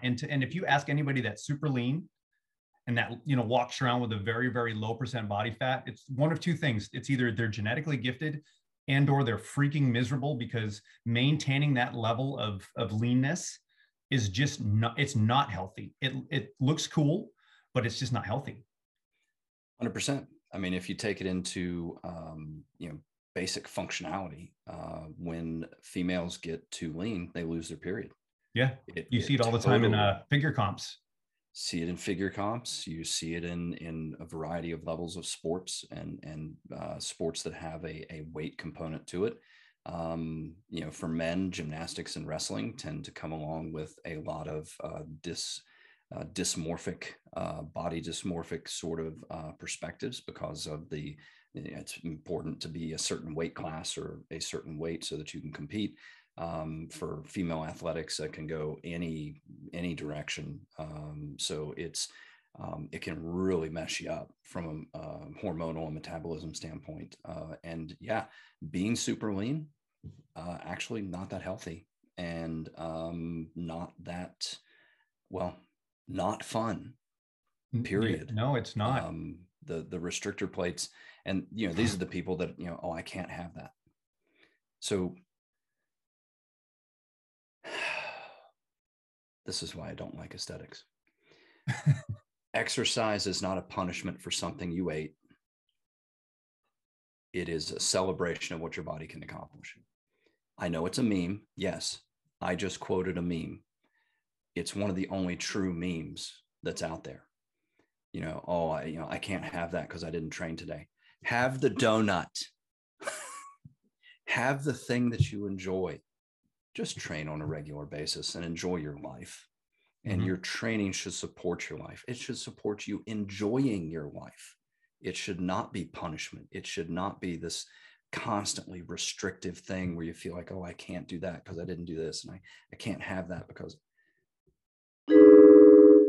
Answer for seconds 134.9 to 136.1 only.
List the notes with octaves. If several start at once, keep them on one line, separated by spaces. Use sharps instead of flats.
D4 D#4 G#4 B4